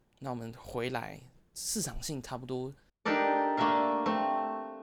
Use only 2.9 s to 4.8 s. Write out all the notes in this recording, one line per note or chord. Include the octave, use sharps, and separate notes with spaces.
D4 D#4 G4 A4 A#4 D5
A3 A#3 D4 A#4 E5 F5
A3 C4